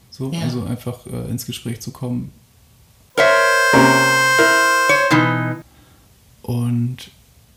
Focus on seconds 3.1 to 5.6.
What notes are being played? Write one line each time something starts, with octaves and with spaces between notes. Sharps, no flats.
A#4 C5 C#5 E5
C3 A#3 C#4
E4 A#4
C#5
B2 E3 D#4